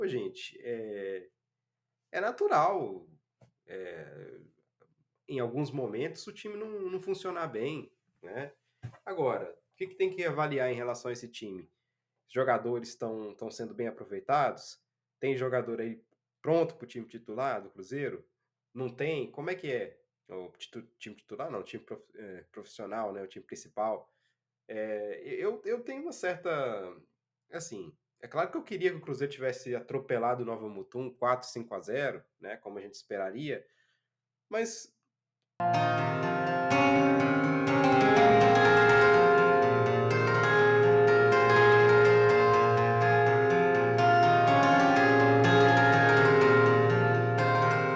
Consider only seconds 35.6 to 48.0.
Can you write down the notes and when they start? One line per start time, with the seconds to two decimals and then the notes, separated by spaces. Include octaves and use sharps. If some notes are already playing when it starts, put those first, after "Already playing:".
Already playing: A#2 F3 F4
35.73 D#3 D#4
35.98 C3
36.23 F3
36.47 F3
36.70 C3 C#4
36.95 D#3
37.20 C3
37.44 D#3
37.67 C3 C#4
37.84 C4
37.92 C3
38.00 G#3
38.16 A#2 A#3
38.40 F3 C4
38.55 G#4
38.65 F3 A#4
38.77 C5
38.89 C3 A#4
39.01 C5
39.14 F3
39.38 F3
39.62 A#2
39.86 A#2
40.10 D#3 C5
40.27 A#4
40.34 C3
40.43 G#4
40.59 A#2
40.83 F3
41.07 A#2 A#4
41.32 A#2 C5
41.49 G#4
41.55 A#2 A#4
41.72 C5
41.80 F3
41.89 A#4
42.04 F3 C5
42.29 A#2 C5
42.53 A#2
42.77 A#2
43.01 F3 G#4
43.26 C3
43.50 F3
43.75 A#2
43.98 C3 F4
44.23 D#3 D#4
44.47 C3 C#4
44.63 F4
44.71 F3
44.79 G4
44.96 A#2 G#4
45.20 A#2
45.44 F3 G#4
45.60 G#4
45.68 F3
45.77 A#4
45.92 D#3 G#4
46.09 A#4
46.17 C3
46.25 C5
46.41 A#2 A#4
46.66 A#2
46.90 F3
47.14 F3
47.38 D#3 C5
47.55 A#4
47.62 C3
47.71 C5